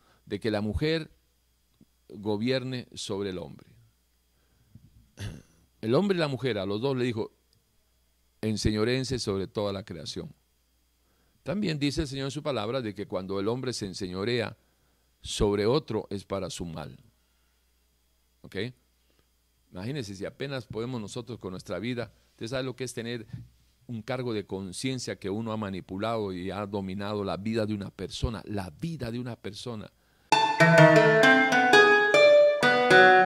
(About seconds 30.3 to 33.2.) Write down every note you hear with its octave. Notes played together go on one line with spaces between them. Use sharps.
A5
E3
D#3
A3
C4
B3
G#4
D5
B3
F#3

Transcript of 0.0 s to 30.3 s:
de que la mujer gobierne sobre el hombre. El hombre y la mujer, a los dos le dijo, enseñorense sobre toda la creación. También dice el Señor en su palabra de que cuando el hombre se enseñorea sobre otro es para su mal. ¿Ok? Imagínense si apenas podemos nosotros con nuestra vida, usted sabe lo que es tener un cargo de conciencia que uno ha manipulado y ha dominado la vida de una persona, la vida de una persona,